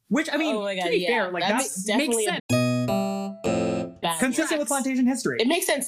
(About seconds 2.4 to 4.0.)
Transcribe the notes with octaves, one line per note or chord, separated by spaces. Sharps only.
B2 D#5 G#5
G3 E5
F2 A2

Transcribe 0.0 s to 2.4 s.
Which I mean, oh god, to be yeah. fair, like That that's makes definitely makes a sense.